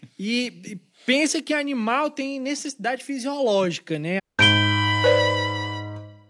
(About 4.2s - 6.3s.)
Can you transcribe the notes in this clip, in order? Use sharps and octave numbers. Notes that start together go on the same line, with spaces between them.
G#2 B5 G6 D7 G7
B4 C5 D5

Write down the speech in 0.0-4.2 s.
E, e pensa que animal tem necessidade fisiológica, né?